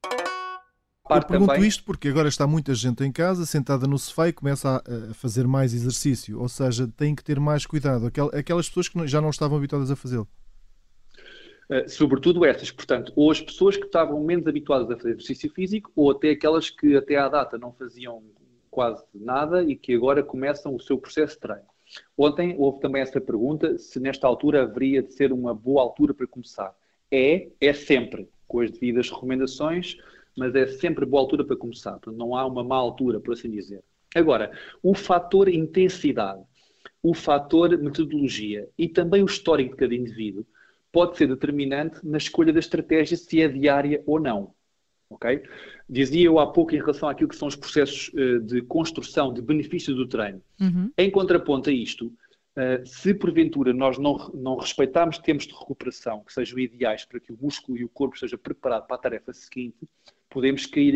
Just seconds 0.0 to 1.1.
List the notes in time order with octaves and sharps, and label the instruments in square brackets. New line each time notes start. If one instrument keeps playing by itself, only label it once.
[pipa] F#3
B3
F3
F#4